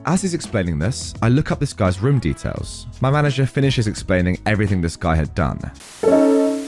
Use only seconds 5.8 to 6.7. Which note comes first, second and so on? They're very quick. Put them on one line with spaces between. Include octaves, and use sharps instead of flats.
A4 C#4 D#4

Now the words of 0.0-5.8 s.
As he's explaining this, I look up this guy's room details. My manager finishes explaining everything this guy had done.